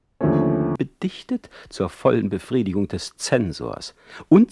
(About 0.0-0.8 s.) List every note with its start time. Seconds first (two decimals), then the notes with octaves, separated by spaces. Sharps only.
0.21 D#2 D3 F3 A3 C#4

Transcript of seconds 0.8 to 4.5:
bedichtet zur vollen Befriedigung des Zensors und